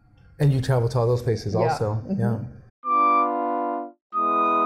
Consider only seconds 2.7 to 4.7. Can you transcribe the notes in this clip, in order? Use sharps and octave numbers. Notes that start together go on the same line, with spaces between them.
B3 D4 F4 D6
G#3 B3 E4 D#6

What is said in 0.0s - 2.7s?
And you traveled to all those places yeah. also. Mm-hmm. Yeah.